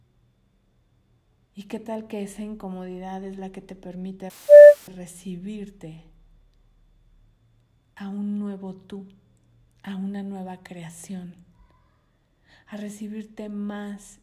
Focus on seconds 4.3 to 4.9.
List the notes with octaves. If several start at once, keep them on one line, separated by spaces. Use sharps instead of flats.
D5